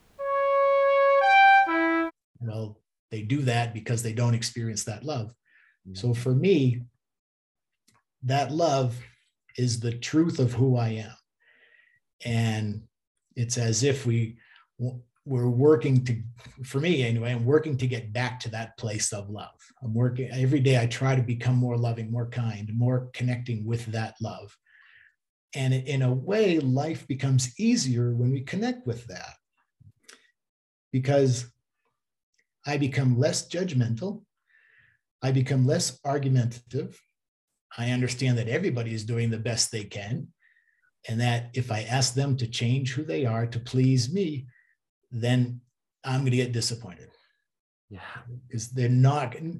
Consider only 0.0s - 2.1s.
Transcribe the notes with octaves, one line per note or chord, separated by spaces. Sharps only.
C#5
G5
E4